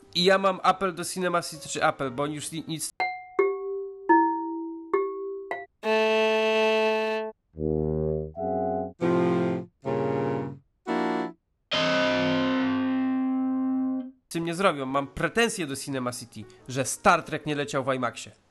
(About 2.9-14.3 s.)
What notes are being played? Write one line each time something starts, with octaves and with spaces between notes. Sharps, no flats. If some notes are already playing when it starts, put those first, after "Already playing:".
F#5
G4
E4
G4
F5
A3
D#2
F#2 C4 G#4 E5 F#5
A2 C3 F3
G2 A#2 C#3
F3 A#3 D4 E4 F#4
C4 D#5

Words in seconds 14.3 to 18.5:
tym nie zrobią. Mam pretensje do Cinema City, że Star Trek nie leciał w IMAXie.